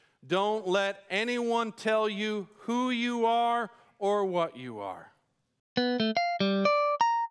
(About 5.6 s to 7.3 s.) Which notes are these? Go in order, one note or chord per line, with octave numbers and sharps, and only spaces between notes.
B3
A3
F5
G3
D5
A#5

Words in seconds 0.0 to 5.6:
don't let anyone tell you who you are or what you are.